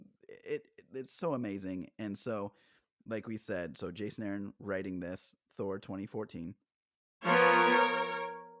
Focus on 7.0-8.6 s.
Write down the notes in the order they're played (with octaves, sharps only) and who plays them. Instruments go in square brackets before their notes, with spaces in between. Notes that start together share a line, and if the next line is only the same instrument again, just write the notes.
[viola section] F3 B3 A#4 C#5